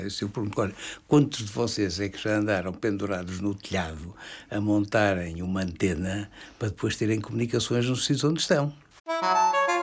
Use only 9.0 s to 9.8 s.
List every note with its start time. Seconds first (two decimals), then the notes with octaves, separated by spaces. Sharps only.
9.08 E4
9.22 F#3
9.35 A5
9.53 C#5
9.68 F4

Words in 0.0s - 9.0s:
Eu pergunto, olha, quantos de vocês é que já andaram pendurados no telhado a montarem uma antena para depois terem comunicações nos sítios onde estão?